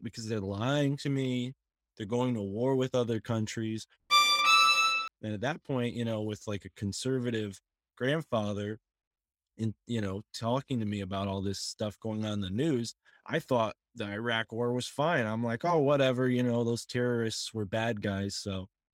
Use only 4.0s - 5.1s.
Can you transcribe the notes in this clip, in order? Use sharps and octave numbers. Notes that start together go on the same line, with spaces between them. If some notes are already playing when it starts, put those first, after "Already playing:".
D6
E6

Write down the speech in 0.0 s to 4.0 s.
Because they're lying to me, they're going to war with other countries.